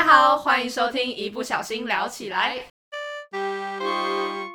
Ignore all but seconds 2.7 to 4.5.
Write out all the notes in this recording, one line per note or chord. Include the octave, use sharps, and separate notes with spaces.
D5
G3 G4
D#4 F4 G4 C5 C#6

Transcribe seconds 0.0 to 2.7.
家好，欢迎收听《一不小心聊起来》。